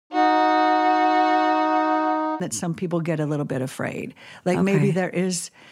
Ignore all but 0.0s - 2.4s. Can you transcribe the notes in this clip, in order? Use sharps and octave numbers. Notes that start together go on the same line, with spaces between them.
D#4 F#4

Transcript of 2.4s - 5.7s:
That some people get a little bit afraid. Like maybe there is,